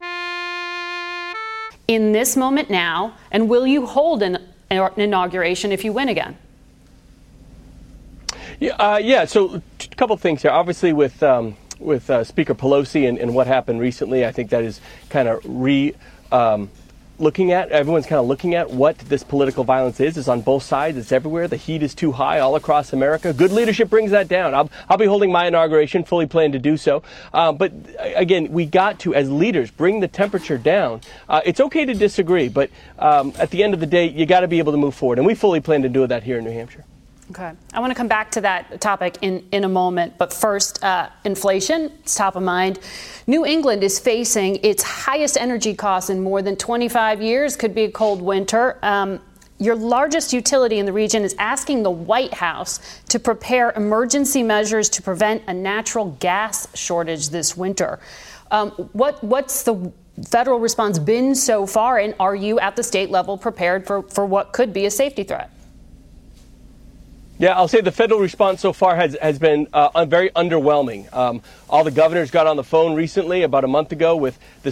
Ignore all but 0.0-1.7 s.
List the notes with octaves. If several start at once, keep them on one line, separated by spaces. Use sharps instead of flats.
F4
A4